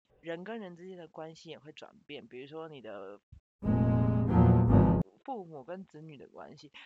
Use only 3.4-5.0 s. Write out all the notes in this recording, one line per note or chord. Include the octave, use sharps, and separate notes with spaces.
F1 A#2 G#3
E2 A#2 F3 F#3
G#1 E2 G#2 C#3 F3 G#3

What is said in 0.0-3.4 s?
人跟人之间的关系也会转变，比如说你的